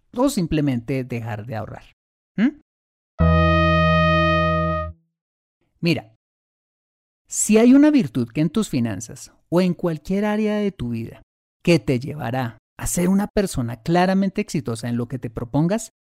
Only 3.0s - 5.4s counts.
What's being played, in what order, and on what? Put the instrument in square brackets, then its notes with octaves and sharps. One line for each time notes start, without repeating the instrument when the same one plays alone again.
[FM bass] E2 [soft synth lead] E3 [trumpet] D#5